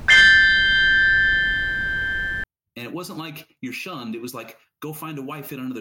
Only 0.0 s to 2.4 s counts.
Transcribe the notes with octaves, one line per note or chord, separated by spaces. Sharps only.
G6 A6 C7 G7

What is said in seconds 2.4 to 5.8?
And it wasn't like you're shunned; it was like go find a wife in another